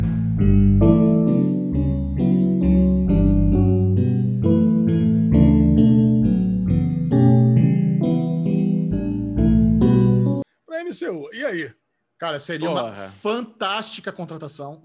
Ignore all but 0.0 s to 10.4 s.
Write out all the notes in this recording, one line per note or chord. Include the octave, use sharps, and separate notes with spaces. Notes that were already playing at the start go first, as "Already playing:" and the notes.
Already playing: A1 A2 E3
G1 G2 D3 G3
E3 A3 E4 A4 D5
C#3 F#3 B3 D4
D2 C#3 G3 C#4
C#3 F#3 B3 E4
C#2 C#3 F#3 C#4
G1 G2 E3 G3 D4
G2 F#3 C#4 F#4
B2 G3 B3
F#2 E3 A3 E4 B4
A2 E3 A3
D2 C#3 E3 A3 D4
B2 A3 D4
A1 A2 F#3 B3
F#2 C#3 E3 B3
B2 A3 C#4 G4
C#3 E3 G3
E3 B3 E4
E3 G3 B3
A1 A2 G3 D4
B1 A2 E3 A3 E4
B2 G3 B3 F#4 B4
C#4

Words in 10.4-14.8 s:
Para MCU. E aí? Cara, seria Porra. uma fantástica contratação.